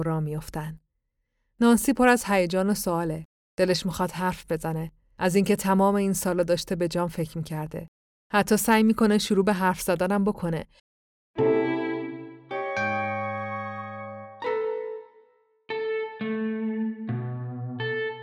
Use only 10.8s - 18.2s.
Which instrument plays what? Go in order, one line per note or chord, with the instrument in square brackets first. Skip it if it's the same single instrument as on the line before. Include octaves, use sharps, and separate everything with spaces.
[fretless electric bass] C3 [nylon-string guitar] C#4 G4 A4 [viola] E4
[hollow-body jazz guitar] G4 [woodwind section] C#5 D#5 C#6
[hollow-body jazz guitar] G#2 [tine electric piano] G5
[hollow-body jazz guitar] A4 B4 A#5
[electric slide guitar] A4
A3
B2
A4